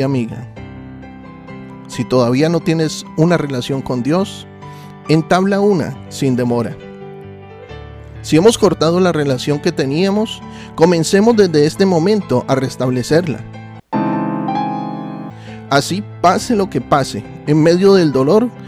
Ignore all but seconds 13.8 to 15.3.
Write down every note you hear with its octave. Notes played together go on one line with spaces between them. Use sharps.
C#3 E3 G#3 C4 D#4 A5
A5
G5
G#5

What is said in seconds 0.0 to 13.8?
amiga, si todavía no tienes una relación con Dios, entabla una sin demora. Si hemos cortado la relación que teníamos, comencemos desde este momento a restablecerla.